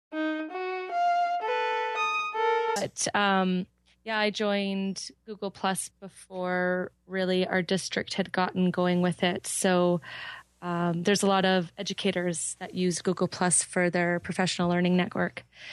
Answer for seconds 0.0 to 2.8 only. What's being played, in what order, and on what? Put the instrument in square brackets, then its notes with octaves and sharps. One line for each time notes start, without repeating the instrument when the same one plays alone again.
[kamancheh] D#4
F#4
F5
A4 B4
D#6
A4 A#4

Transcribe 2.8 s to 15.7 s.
But um, yeah, I joined Google Plus before really our district had gotten going with it. So um, there's a lot of educators that use Google Plus for their professional learning network.